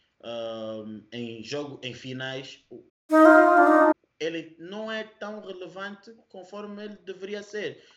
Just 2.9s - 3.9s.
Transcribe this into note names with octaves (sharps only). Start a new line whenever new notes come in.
D#4
F4
D4
D#4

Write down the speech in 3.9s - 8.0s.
ele não é tão relevante conforme ele deveria ser.